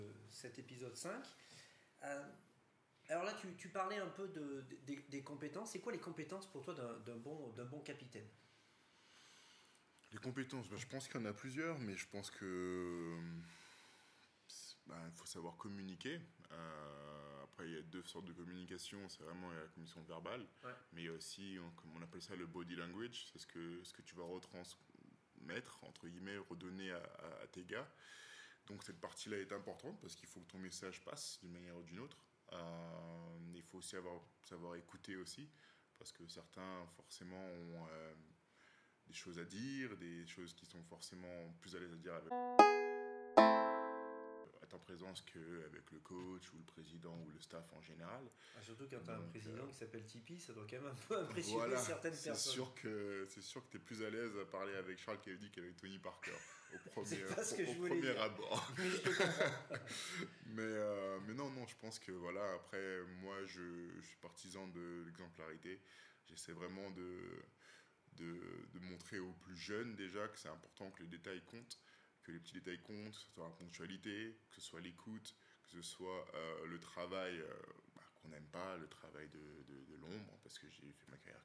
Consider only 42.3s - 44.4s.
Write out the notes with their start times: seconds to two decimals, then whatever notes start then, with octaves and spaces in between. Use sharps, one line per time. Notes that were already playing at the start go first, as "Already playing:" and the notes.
Already playing: B3
42.59 G#4
43.37 A3 C4 E4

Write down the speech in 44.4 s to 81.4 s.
à ta présence qu'avec le coach ou le président ou le staff en général. Ah, surtout quand tu as un président euh, qui s'appelle Tipeee, ça doit quand même un peu impressionner certaines personnes. Sûr que, c'est sûr que tu es plus à l'aise à parler avec Charles Kennedy qu'avec Tony Parker au premier, au, premier abord. mais, euh, mais non, non, je pense que voilà, après, moi je, je suis partisan de l'exemplarité. J'essaie vraiment de de, montrer aux plus jeunes déjà que c'est important que les détails comptent, que les petits détails comptent, que ce soit la ponctualité, que ce soit l'écoute, que ce soit euh, le travail euh, bah, qu'on n'aime pas, le travail de, de, l'ombre, parce que j'ai fait ma carrière